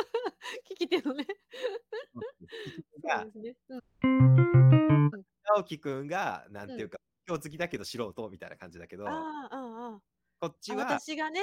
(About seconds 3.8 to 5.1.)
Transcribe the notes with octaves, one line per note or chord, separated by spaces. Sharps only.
C4
C3
F4
C3
D#4
D3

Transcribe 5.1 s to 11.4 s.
うん。直樹くんが、なんていうか、今日好きだけど素人みたいな感じだけど、ああ、ああ。こっちは、私がね。